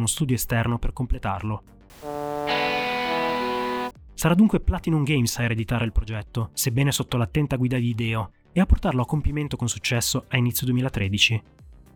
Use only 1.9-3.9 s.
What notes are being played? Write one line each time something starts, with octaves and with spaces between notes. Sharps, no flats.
D3
G#3 B3
E3
F#4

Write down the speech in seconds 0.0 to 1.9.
uno studio esterno per completarlo,